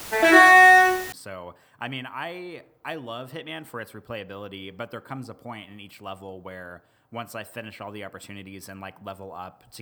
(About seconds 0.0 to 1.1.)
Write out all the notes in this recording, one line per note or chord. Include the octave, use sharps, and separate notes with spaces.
A3
E4
F#4